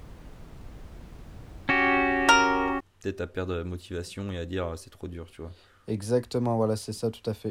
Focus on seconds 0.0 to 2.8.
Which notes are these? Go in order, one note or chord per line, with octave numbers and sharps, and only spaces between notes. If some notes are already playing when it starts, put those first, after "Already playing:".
C#4 F#4 G4
A#4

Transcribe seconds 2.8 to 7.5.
peut-être à perdre la motivation et à dire ah, c'est trop dur, tu vois. Exactement, voilà, c'est ça tout à fait.